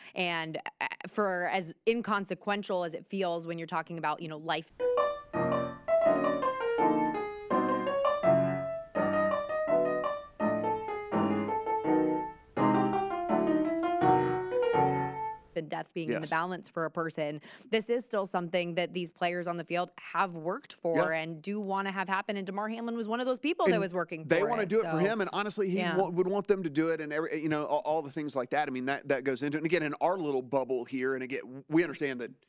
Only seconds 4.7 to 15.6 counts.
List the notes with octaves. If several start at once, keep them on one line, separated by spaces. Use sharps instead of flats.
B4
D5
F2 C3 F3 A#3 C#4 D#5
D5
E5
E5
D3 F#3 A#3 C#4 D#5
D#5
D5
C5
A#4
D3 F3 A#3 D#4 A4
G#4
B2 G3 C4 D#4 C5
C5
C#5
D5
F#2 C#3 F3 E5
G2 E3 G3 D#5
D#5
D5
D#5
D3 F#3 B3 E5
D#5
D5
A2 F3 A3 D4 D#5
A4
G#4
G#2 E3 A3 C#4 G4
G#4
A4
A4
D#3 F#3 B3 D#4
C3 E3 G#3 C4 D#4 G#4
G4
G4
F4
D3 F#3 A3 D4 E4
D#4
E4
F4
E2 C3 D#3 F#3 F#4
B4
A#4
E2 C#3 F#3 A4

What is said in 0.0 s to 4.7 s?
And uh, for as inconsequential as it feels when you're talking about, you know, life